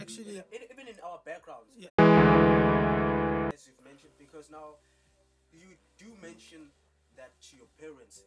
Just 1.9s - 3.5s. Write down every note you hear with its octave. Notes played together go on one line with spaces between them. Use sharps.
E3 G#3
D2
E3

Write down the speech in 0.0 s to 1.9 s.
Actually, even in our backgrounds, Yeah.